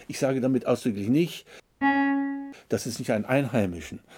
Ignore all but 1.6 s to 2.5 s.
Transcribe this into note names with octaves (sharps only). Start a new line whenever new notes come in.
C#4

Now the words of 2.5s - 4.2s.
dass es nicht einen einheimischen,